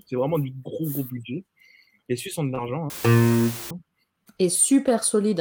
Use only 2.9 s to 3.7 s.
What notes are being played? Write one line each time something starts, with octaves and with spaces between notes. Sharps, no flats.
A#2